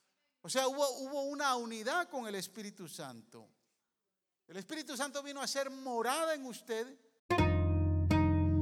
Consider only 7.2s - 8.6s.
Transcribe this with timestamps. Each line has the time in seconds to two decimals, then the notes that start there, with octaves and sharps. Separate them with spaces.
7.31 F4
7.38 F1 F2 D#3 G3 D#4
8.10 F1 F2 D#3 G3 D#4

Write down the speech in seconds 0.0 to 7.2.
O sea, hubo, hubo una unidad con el Espíritu Santo. El Espíritu Santo vino a ser morada en usted,